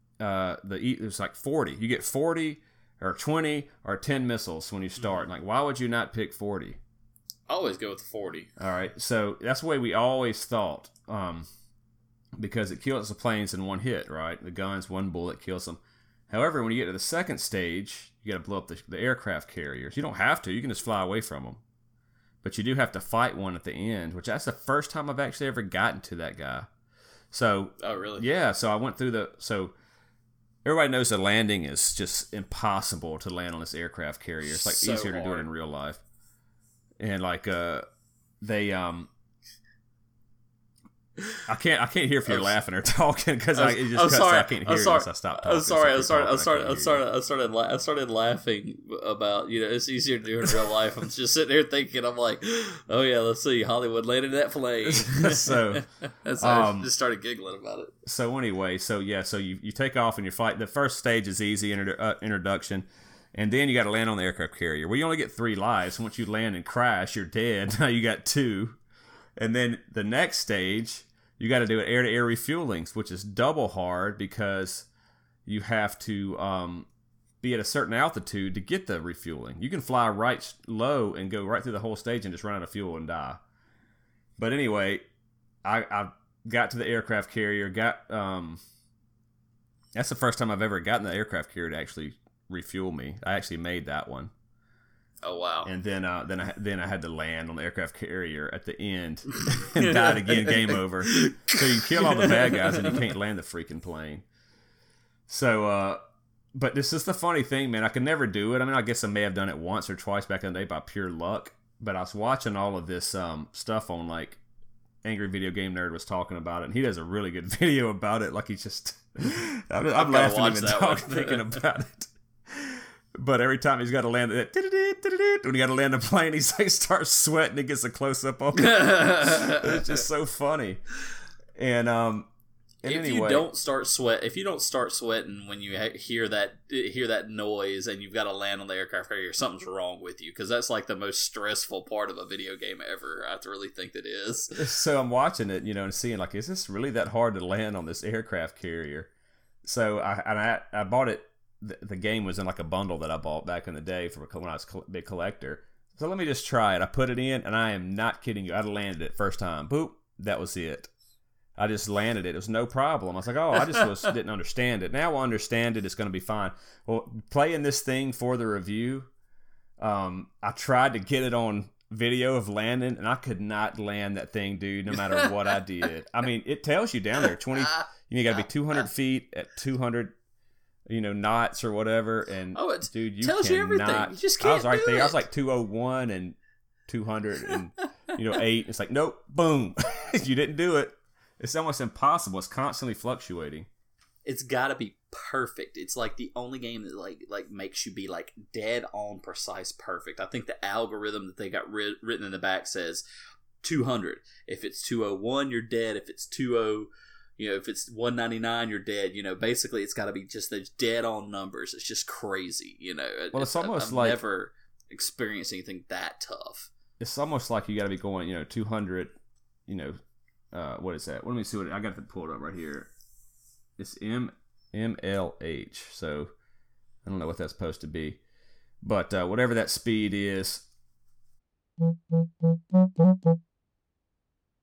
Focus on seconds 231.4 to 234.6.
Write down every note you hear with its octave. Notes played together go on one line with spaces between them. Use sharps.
E3
E3
E3
F#3
E3
F#3
E3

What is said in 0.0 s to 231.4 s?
uh, the it's like forty. You get forty or twenty or ten missiles when you start. Mm-hmm. Like, why would you not pick forty? always go with forty. All right, so that's the way we always thought. Um, because it kills the planes in one hit, right? The guns, one bullet kills them. However, when you get to the second stage, you got to blow up the, the aircraft carriers. You don't have to; you can just fly away from them. But you do have to fight one at the end, which that's the first time I've actually ever gotten to that guy. So Oh, really? yeah, so I went through the so everybody knows the landing is just impossible to land on this aircraft carrier. It's like So easier to do it in real life. And like uh they um I can't I can't hear if you're I'm laughing or talking because I it just I'm cuts sorry. I can't hear I'm sorry. I stop talking. I'm sorry. I'm sorry. I'm sorry. I I can't started. I started. I started. I started laughing about you know it's easier to do in real life. I'm just sitting here thinking. I'm like, oh yeah, let's see. Holliwood landed that plane. So, so I um, just started giggling about it. so anyway, so yeah, so you, you take off and you flight. The first stage is easy introdu- uh, introduction, and then you got to land on the aircraft carrier. Well, you only get three lives. Once you land and crash, you're dead. Now you got two, and then the next stage you got to do an air to air refuelings, which is double hard because you have to um, be at a certain altitude to get the refueling. You can fly right low and go right through the whole stage and just run out of fuel and die. But anyway, I, I got to the aircraft carrier. Got um, that's the first time I've ever gotten the aircraft carrier to actually refuel me. I actually made that one, Oh wow. and then uh, then I then I had to land on the aircraft carrier at the end and died again. Game over. So you kill all the bad guys and you can't land the freaking plane. So, uh, but this is the funny thing, man. I could never do it. I mean, I guess I may have done it once or twice back in the day by pure luck. But I was watching all of this um, stuff on like Angry Video Game Nerd was talking about it, and he does a really good video about it. Like he's just, I'm, I'm laughing that talking, thinking about it. But every time he's got to land it, when he got to land the plane, he's like starts sweating. He gets a close up on it. it's just so funny. And um, and if anyway, you don't start sweat, if you don't start sweating when you hear that hear that noise and you've got to land on the aircraft carrier, something's wrong with you because that's like the most stressful part of a video game ever. I really think that is. so I'm watching it, you know, and seeing like, is this really that hard to land on this aircraft carrier? So I and I, I bought it. The, the game was in like a bundle that I bought back in the day for when I was a big collector. So let me just try it. I put it in, and I am not kidding you. I landed it first time. Boop. That was it. I just landed it. It was no problem. I was like, oh, I just was, didn't understand it. Now I understand it. It's going to be fine. Well, playing this thing for the review, um, I tried to get it on video of landing, and I could not land that thing, dude. No matter what I did. I mean, it tells you down there twenty. You got to be two hundred feet at two hundred, you know, knots or whatever. And Oh, it dude, you tells you everything. cannot- You just I was can't right do there. I was like two hundred one and two hundred and you know eight. It's like nope, boom. you didn't do it. It's almost impossible. It's constantly fluctuating. it's got to be perfect. It's like the only game that like like makes you be like dead on precise perfect. I think the algorithm that they got writ- written in the back says 200. If it's 201, you're dead. If it's 20, you know, if it's 199, you're dead. You know, basically it's got to be just those dead on numbers. It's just crazy, you know. Well, it's I've- almost I've like- never experienced anything that tough. It's almost like you got to be going, you know, two hundred. You know, uh, what is that? Let me see what I got to pull it up right here. It's M M L H. So I don't know what that's supposed to be, but uh, whatever that speed is,